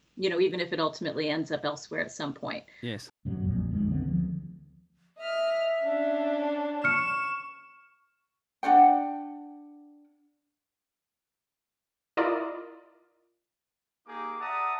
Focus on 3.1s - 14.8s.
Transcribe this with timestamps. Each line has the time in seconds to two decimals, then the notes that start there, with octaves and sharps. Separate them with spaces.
3.25 F#2 B2 F#3
3.44 A#1 F2 A#2 G3
3.70 B1 F2 D#3 G#3
3.89 D3 D#3 B3 C4
4.05 D2 F3
5.18 D#5 E5 F6
5.82 C#4 D4
6.84 C#6 F6 C#7 E7
8.63 D4 F4 F#5 G5
12.17 E4 F4 A#4 D5 D#5
14.07 A#3 D#4 G4 G#4 D6
14.40 D5 E5 F#5 A5 A#5 D#6